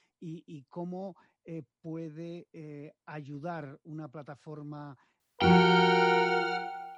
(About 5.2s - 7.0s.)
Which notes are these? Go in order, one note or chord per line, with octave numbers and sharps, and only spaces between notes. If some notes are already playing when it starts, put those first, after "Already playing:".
F3 F#4 G4 A#4 F#5 G5 F6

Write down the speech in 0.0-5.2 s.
y, cómo eh, puede eh, ayudar una plataforma